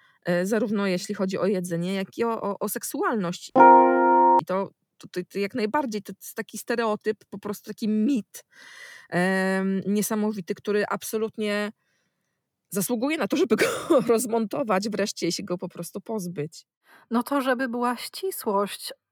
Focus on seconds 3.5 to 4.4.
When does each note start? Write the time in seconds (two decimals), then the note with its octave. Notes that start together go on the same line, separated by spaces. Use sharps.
3.56 C4 F4 A#4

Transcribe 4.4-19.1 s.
I to, to, to, to jak najbardziej to jest taki stereotyp, po prostu taki mit niesamowity, który absolutnie zasługuje na to, żeby go rozmontować wreszcie i się go po prostu pozbyć. No to, żeby była ścisłość,